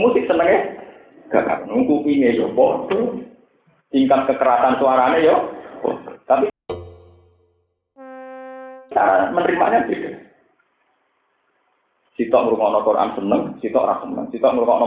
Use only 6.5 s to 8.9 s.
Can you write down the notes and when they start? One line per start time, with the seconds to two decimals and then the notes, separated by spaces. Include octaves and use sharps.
6.70 F2
7.98 C4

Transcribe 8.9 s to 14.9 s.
cara menerimanya beda. Sitok ngrungokno Quran seneng, sitok ora seneng. Sitok ngrungokno